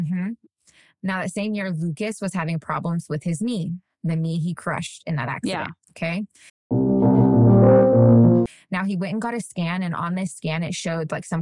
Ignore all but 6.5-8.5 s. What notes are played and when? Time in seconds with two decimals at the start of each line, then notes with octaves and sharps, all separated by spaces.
6.71 C2
6.86 G3
7.02 C2
7.17 C2
7.33 A#2
7.47 G3
7.62 C4
7.78 C4
7.92 A#2
8.07 A#3
8.24 F3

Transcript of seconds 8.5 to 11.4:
Now he went and got a scan, and on this scan, it showed like some